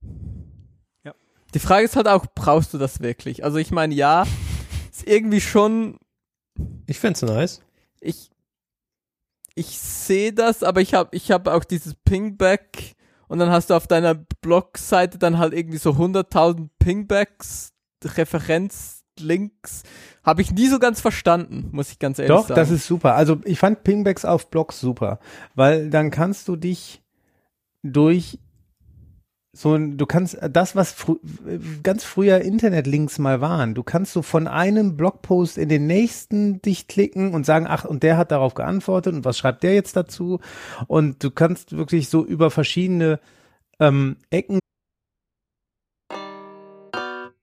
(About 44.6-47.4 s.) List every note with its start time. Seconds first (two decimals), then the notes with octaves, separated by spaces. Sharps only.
46.10 D#3 G3 D5
46.93 B3 F#4 D5 F6 G6